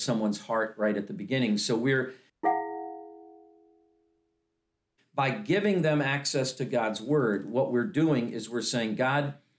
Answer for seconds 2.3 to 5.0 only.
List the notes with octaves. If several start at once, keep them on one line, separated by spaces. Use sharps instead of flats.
E4 G#4 F5 F#5